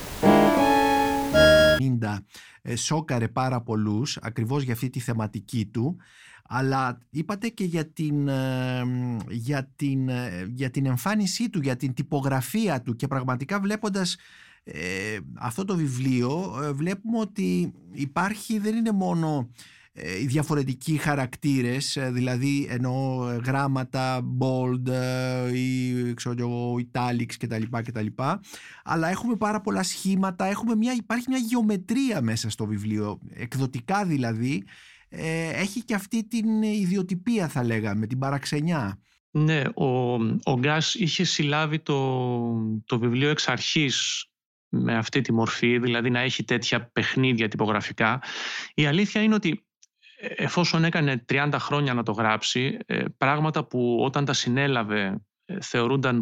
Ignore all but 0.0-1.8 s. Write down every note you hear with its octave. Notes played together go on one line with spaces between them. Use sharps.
D#3 G#3 D4 E4 F4
C#4 A4 G#5
D#2 D#5 F6 G#6